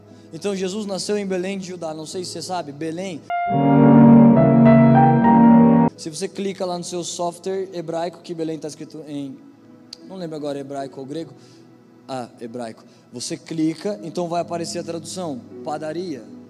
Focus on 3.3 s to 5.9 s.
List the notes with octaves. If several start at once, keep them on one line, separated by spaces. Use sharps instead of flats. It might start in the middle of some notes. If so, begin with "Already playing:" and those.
Already playing: F5
D3 G3 A#3 C#4
C#3 E3 A#3 E5
E5
G5
E3 G3 A#3 C#4 A#5